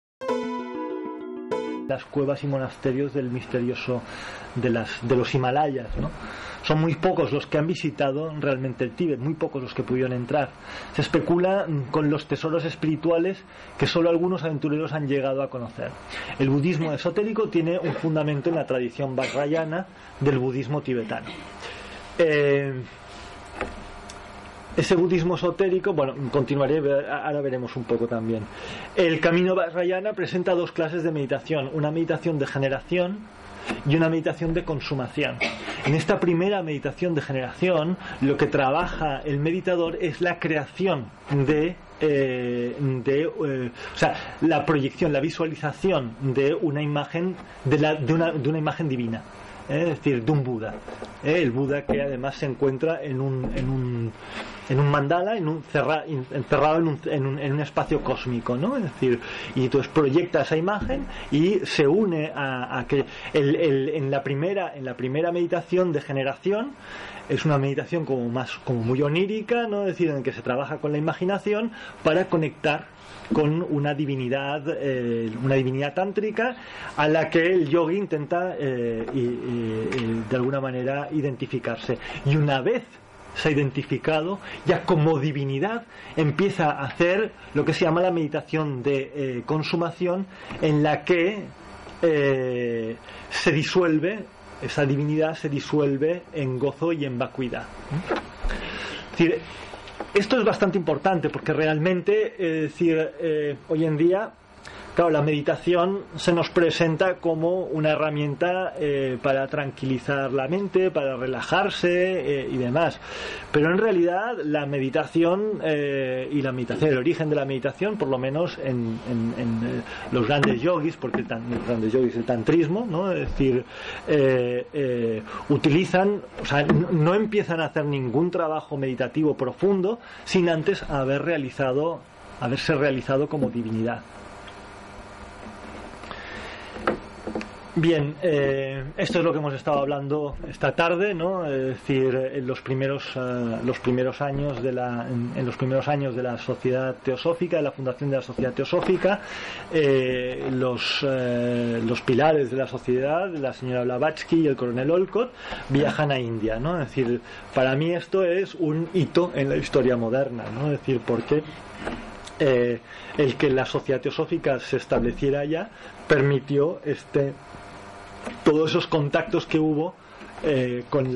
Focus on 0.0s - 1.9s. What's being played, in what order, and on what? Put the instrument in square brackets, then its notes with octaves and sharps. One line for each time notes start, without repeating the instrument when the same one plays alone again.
[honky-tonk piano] C5
[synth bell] B3 [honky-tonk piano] A4 B4
[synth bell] B3
F#4
D#4
F#4
B3
F#4
D#4
[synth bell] F#3 [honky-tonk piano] A4 B4
[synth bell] D#4